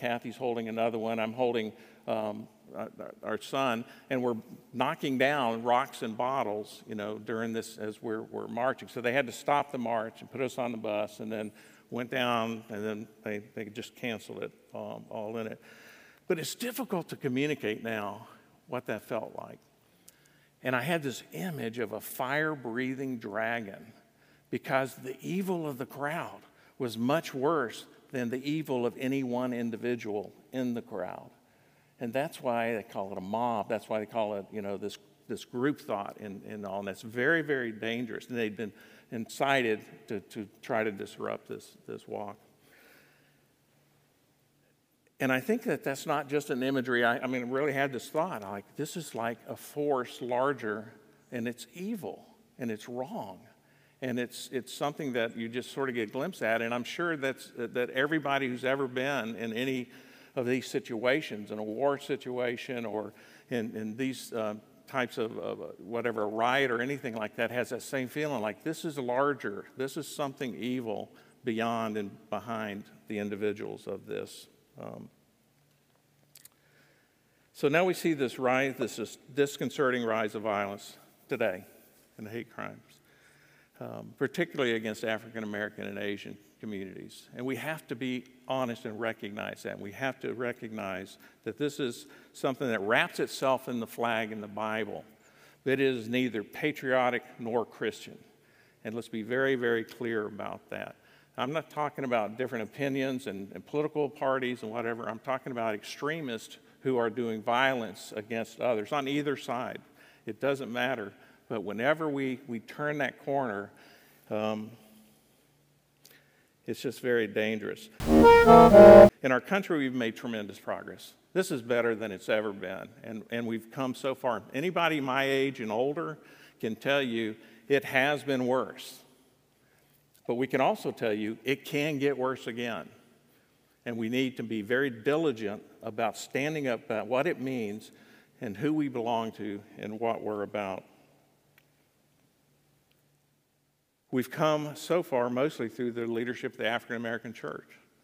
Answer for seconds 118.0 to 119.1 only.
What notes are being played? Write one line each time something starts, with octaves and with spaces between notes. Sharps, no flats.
D#2
A#4
E3 A#3 A4
A#2 G3 G#3